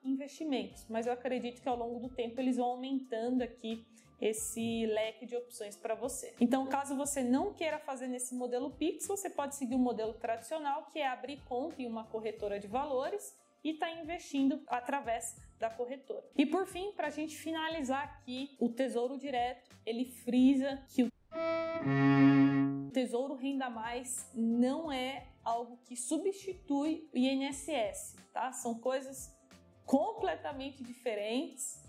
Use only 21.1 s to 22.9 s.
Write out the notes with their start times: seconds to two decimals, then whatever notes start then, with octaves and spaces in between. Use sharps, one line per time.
21.34 E4
21.83 C#3 C#4